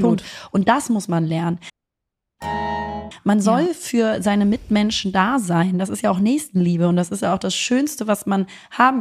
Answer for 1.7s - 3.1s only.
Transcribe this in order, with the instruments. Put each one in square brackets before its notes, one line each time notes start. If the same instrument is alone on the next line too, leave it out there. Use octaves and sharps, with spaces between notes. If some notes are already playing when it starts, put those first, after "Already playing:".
[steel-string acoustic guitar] D#2 G#3 [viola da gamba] A3 E4 [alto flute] G#5 [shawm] A#5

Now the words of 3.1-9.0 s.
Man soll ja. für seine Mitmenschen da sein. Das ist ja auch Nächstenliebe und das ist ja auch das Schönste, was man haben